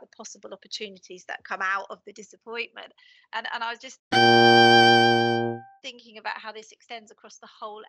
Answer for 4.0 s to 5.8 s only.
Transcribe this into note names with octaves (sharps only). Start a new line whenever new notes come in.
A#2 G5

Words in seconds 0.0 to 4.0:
the possible opportunities that come out of the disappointment. And and I was just